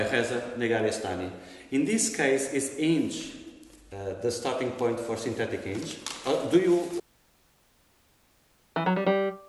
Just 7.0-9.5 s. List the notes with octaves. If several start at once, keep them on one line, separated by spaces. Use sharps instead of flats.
E3
F#3
G3
G3